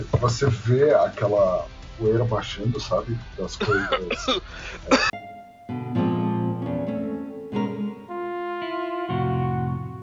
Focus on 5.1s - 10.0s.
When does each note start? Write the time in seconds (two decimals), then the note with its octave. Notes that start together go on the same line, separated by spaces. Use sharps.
5.13 F5
5.69 B2 D3
5.95 A#2 F3 G#3 A#3 C4
6.62 E2 C#4
6.87 A3 C4 C#4
7.52 B2 G#3 C#4 A#4
8.10 F4
8.62 E4
9.09 F2 A2 C3 F#4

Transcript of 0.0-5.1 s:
você vê aquela poeira baixando, sabe? Das coisas.